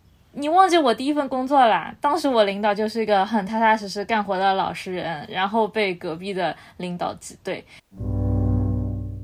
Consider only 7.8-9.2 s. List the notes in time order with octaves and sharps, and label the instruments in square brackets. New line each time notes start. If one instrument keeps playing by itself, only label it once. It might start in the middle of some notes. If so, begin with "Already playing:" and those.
[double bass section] B1 G2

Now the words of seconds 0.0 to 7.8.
你忘记我第一份工作啦？当时我领导就是一个很踏踏实实干活的老实人，然后被隔壁的领导挤兑，